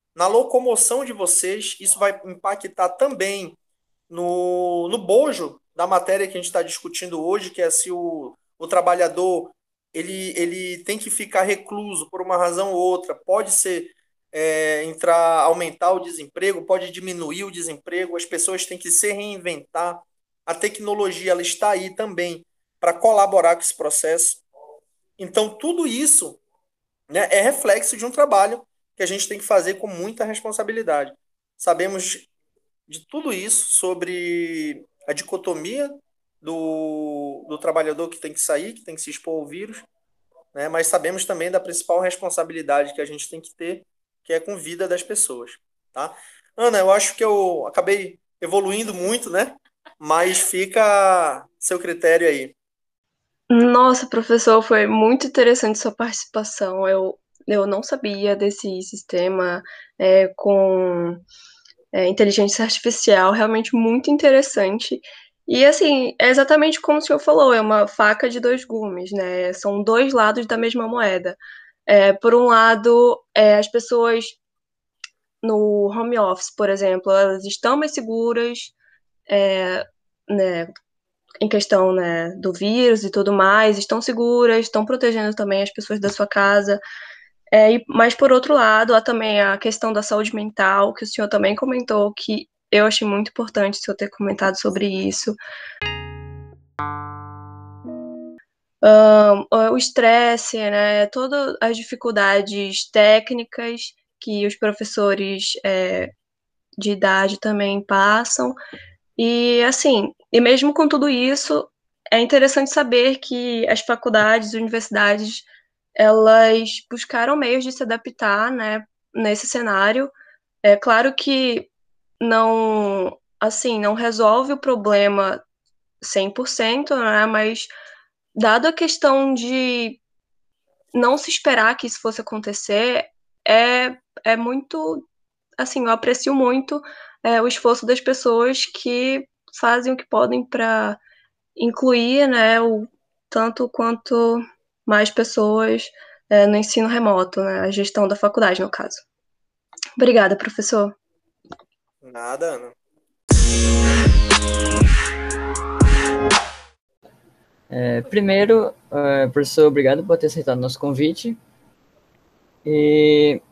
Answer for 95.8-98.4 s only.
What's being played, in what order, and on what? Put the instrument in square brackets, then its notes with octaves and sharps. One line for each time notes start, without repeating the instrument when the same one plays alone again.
[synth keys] E2 C#3 [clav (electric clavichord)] G#4 A#5
[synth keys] G2 [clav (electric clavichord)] D3
[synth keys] B3 E4 D#5